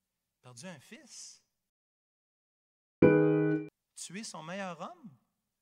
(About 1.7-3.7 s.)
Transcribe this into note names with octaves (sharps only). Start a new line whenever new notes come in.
D#3 G#4 B4 D7